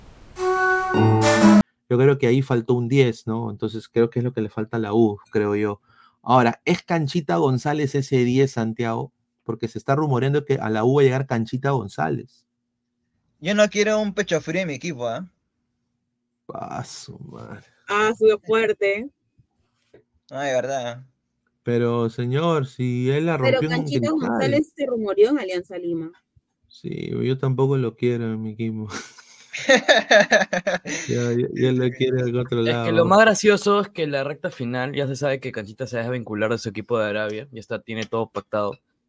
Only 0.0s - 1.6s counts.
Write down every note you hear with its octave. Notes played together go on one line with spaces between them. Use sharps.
F#4
A2 A#5
D5
G#3 E4